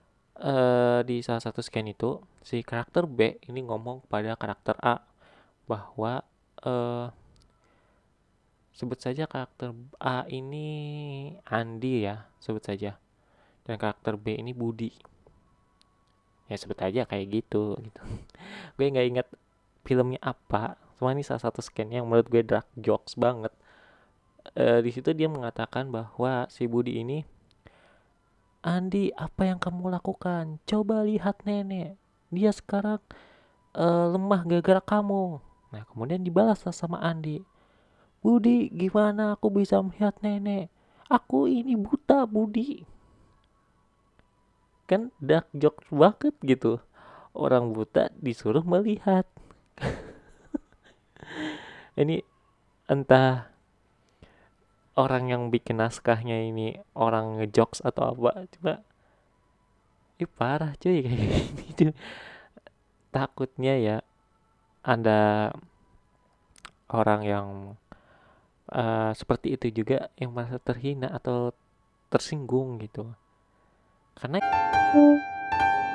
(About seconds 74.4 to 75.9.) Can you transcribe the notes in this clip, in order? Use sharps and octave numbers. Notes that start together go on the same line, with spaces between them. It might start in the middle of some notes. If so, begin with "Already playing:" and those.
Already playing: F5 G5
A5
G5
D4
A5
G5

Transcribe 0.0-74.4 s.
eh, di salah satu scan itu si karakter B ini ngomong pada karakter A bahwa eh, sebut saja karakter A ini Andi ya sebut saja. Dan karakter B ini Budi. Ya sebut aja kayak gitu gitu. Gue nggak inget filmnya apa cuma ini salah satu scan yang menurut gue dark jokes banget. E, di situ dia mengatakan bahwa si Budi ini Andi apa yang kamu lakukan? Coba lihat nenek. Dia sekarang e, lemah gara-gara kamu. Nah kemudian dibalas sama Andi. Budi gimana aku bisa melihat nenek? Aku ini buta Budi. Kan dark jokes banget gitu. Orang buta disuruh melihat. Ini entah orang yang bikin naskahnya ini orang ngejokes atau apa coba. Ini parah cuy kayak gini. Takutnya ya ada orang yang uh, seperti itu juga yang merasa terhina atau tersinggung gitu. Karena